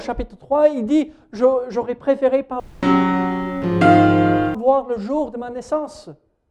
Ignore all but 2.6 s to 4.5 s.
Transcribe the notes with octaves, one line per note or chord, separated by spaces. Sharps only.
F#3 C#4 F#4 G4
G#2 F3
D#3 F5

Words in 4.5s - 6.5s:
voir le jour de ma naissance.